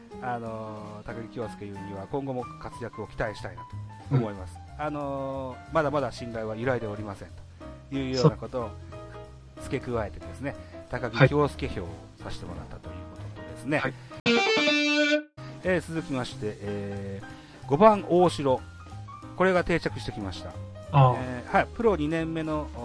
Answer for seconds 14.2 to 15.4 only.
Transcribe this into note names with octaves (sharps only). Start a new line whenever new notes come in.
A#3
G4
A4
D4
D4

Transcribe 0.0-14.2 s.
あの、高木京介優には今後も活躍を期待したいなと思います。うん、あの、まだまだ信頼は揺らいでおりませんというようなことを付け加えてですね、高木京介票をさせてもらったということとですね、はい、